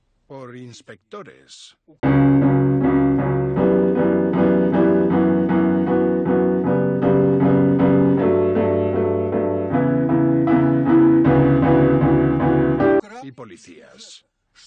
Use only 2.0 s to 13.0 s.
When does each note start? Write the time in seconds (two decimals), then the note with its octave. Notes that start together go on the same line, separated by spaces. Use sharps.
2.03 C#2 C#3 F#3 C#4
2.41 C#2 C#3 F#3 C#4
2.81 C#2 C#3 F#3 C#4
3.18 C#2 C#3 F#3 C#4
3.56 F#2 E3 G3 B3
3.95 F#2 E3 G3 B3
4.33 F#2 E3 G3 B3
4.72 F#2 E3 G3 B3
5.10 F#2 E3 B3 F#4
5.49 F#2 E3 B3 F#4
5.86 F#2 E3 B3 F#4
6.25 F#2 E3 B3 F#4
6.64 F#2 C#3 G3 B3
7.02 F#2 C#3 G3 B3
7.40 F#2 C#3 G3 B3
7.79 F#2 C#3 G3 B3
8.17 G2 F#3 A3
8.55 G2 F#3 A3
8.93 G2 F#3 A3
9.32 G2 F#3 A3
9.70 E2 C#3 E3 B3 E4
10.09 E2 C#3 E3 B3 E4
10.47 E2 C#3 E3 B3 E4
10.85 E2 C#3 E3 B3 E4
11.24 D2 C#3 E3 B3 F#4
11.62 D2 C#3 E3 B3 F#4
12.01 D2 C#3 E3 B3 F#4
12.39 D2 C#3 E3 B3 F#4
12.78 A2 G3 D4 G4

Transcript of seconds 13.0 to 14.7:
y policías?